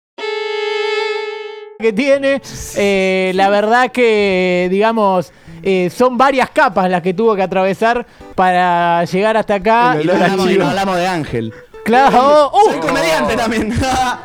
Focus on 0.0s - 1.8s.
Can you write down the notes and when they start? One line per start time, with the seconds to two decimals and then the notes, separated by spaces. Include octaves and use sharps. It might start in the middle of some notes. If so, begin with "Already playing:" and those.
0.19 G#4 A4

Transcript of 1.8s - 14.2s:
que tiene, eh, la verdad que, digamos, eh, son varias capas las que tuvo que atravesar para llegar hasta acá. El Y no hablamos, y chivo. no hablamos de Ángel. Claro, ¡uh! Soy comediante también.